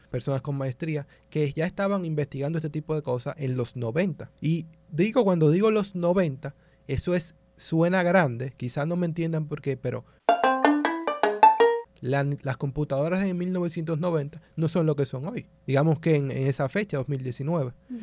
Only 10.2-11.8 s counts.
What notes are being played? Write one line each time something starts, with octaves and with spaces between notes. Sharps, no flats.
F5
C4
D4
E4
D5
G#3
A5
A#4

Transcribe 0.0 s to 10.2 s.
personas con maestría, que ya estaban investigando este tipo de cosas en los 90. Y digo, cuando digo los 90, eso es, suena grande, quizás no me entiendan por qué, pero